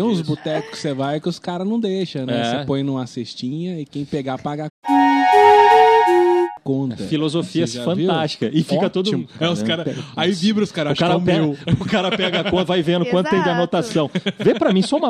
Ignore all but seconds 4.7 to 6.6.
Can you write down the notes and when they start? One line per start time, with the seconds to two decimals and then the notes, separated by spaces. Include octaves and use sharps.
4.88 C#4 F#5 G#5 A#5
5.33 G#4
5.70 A4
6.07 F4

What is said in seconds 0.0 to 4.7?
uns disso. botecos que você vai que os caras não deixam, né? É. Você põe numa cestinha e quem pegar paga a